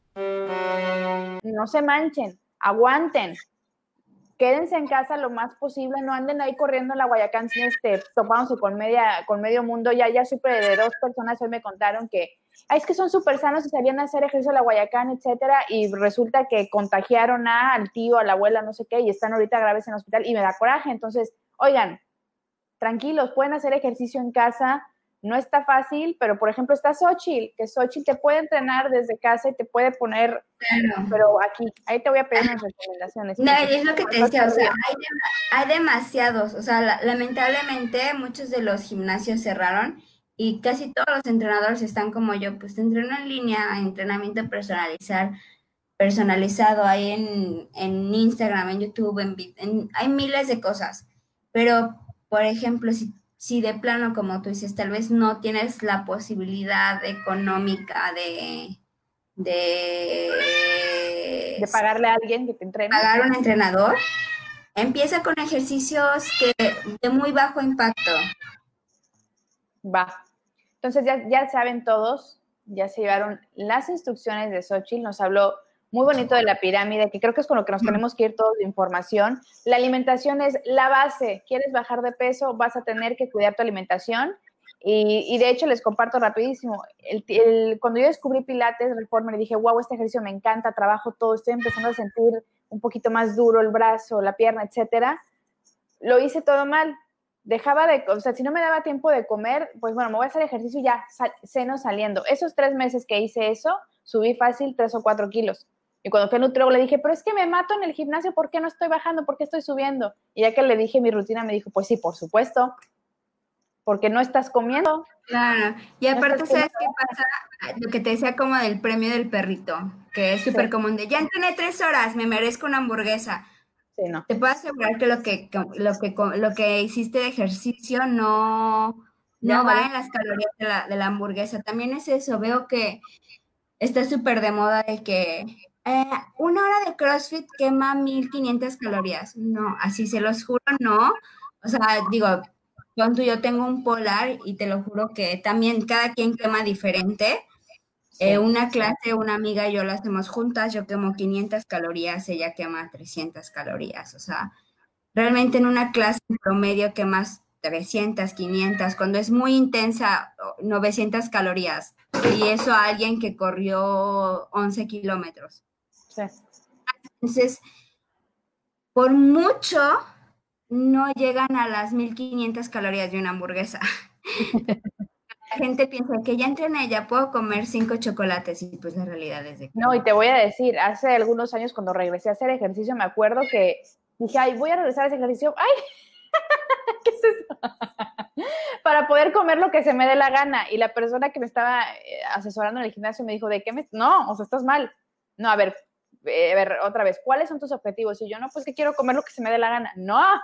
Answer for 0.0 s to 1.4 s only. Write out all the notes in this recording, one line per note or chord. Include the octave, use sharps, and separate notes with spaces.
G3
F#3